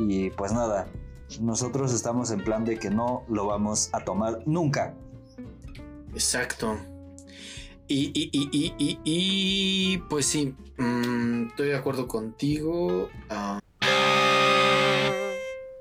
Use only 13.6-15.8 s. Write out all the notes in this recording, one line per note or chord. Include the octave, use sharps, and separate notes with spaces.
C#2 G3 C5 D#6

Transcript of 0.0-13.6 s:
Y pues nada, nosotros estamos en plan de que no lo vamos a tomar nunca. Exacto. Y, y, y, y, y pues sí, mm, estoy de acuerdo contigo.